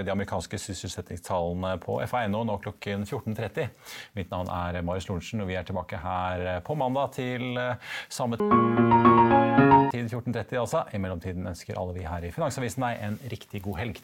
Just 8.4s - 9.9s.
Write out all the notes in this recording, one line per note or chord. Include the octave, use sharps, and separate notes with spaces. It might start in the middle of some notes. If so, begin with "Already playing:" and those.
Already playing: G#3
A#2 C#6
A#2
A#5
A#2 C#6
A#5
C#4 G#5
C#3
A#5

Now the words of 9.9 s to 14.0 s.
tid 14.30. altså. I mellomtiden ønsker alle vi her i Finansavisen deg en riktig god helg.